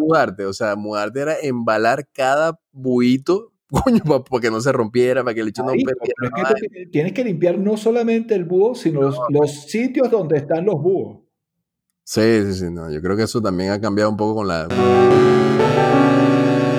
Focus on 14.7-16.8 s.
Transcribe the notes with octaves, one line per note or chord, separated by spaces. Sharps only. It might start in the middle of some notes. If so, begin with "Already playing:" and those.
Already playing: G2 B2
F#4
G4
A2 C#3
B2 D3 A4
G4
C#4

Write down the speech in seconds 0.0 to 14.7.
mudarte, o sea, mudarte era embalar cada buito coño, para que no se rompiera, para que el hecho no perdiera. tienes que limpiar no solamente el búho, sino los, sitios donde están los búhos. Sí, sí, sí, no. yo creo que eso también ha cambiado un poco con, la,